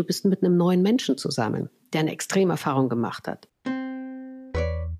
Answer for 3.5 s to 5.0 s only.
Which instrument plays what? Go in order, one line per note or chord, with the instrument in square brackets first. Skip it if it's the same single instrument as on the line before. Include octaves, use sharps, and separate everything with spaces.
[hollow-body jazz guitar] C4
[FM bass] E2 [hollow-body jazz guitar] B4 C#5 D5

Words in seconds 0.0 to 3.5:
Du bist mit einem neuen Menschen zusammen, der eine Extremerfahrung gemacht hat.